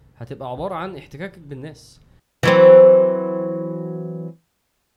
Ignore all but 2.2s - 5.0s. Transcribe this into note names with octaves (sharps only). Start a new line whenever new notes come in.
E3 F#3 C4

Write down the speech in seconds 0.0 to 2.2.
هتبقى عبارة عن احتكاكك بالناس